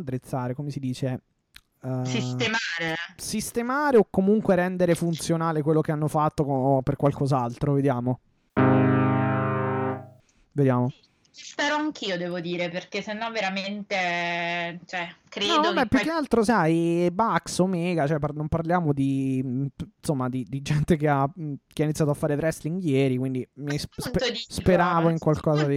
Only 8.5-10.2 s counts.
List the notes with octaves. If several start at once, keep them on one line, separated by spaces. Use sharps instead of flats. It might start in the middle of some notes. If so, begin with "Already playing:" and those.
G#2 C3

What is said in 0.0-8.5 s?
addrizzare, come si dice? Uh, sistemare. Sistemare o comunque rendere funzionale quello che hanno fatto co- per qualcos'altro, vediamo.